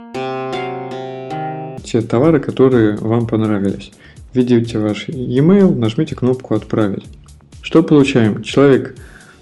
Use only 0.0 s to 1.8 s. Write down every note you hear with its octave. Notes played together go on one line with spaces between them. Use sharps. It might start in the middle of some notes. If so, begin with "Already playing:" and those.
Already playing: A#3
C3
F#3 F5
C3
D#3